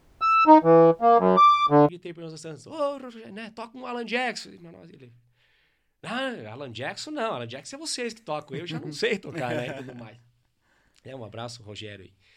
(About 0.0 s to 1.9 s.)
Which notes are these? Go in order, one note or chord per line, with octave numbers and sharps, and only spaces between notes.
E6
D#4
E3
A#3
F#2
D6
D3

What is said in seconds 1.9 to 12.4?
gritei para meus assinantes, ô, oh, né, toca um Alan Jackson. Mas nós, ele, ah, Alan Jackson não, Alan Jackson é vocês que tocam, eu já não sei tocar, né, e tudo mais. É, um abraço, Rogério aí.